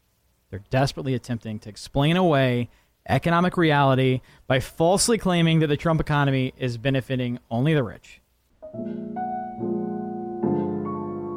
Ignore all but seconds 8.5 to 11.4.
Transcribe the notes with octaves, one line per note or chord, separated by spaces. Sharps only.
D#5
A#2 F3 G#3 E5
F#5
A#2 F3 G#3
G2 D3 F3 G#3 A5
C#6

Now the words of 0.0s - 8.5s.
They're desperately attempting to explain away economic reality by falsely claiming that the Trump economy is benefiting only the rich.